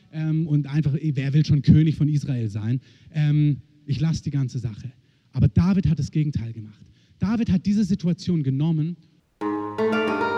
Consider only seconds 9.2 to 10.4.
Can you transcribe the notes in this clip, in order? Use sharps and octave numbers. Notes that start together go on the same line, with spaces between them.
G#2
A3
D5 F5
G2 D#5
A#4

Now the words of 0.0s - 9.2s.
ähm, und einfach, wer will schon König von Israel sein? Ähm, ich lasse die ganze Sache. Aber David hat das Gegenteil gemacht. David hat diese Situation genommen